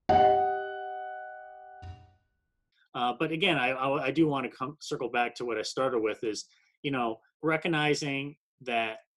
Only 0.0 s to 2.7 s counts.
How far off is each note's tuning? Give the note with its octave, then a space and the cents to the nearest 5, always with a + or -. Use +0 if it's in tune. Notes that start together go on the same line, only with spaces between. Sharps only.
G4 +0 D#5 +0 F#5 +0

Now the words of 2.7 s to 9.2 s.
Uh, but again, I, I, I do want to come circle back to what I started with is, you know, recognizing that